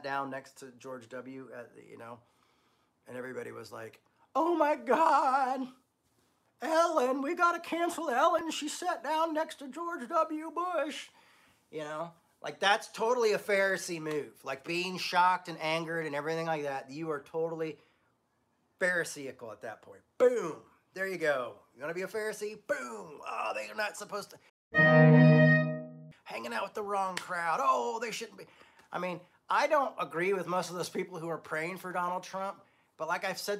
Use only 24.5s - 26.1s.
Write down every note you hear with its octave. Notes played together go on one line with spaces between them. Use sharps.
D#3 B3 D#5
D#5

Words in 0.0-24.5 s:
down next to George W. At the, you know, and everybody was like, "Oh my God, Ellen! We got to cancel Ellen. She sat down next to George W. Bush." You know, like that's totally a Pharisee move. Like being shocked and angered and everything like that. You are totally Pharisaical at that point. Boom. There you go. You want to be a Pharisee? Boom. Oh, they're not supposed to